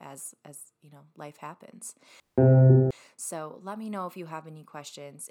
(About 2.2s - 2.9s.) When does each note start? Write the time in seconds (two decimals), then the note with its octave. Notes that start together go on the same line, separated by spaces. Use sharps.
2.38 C3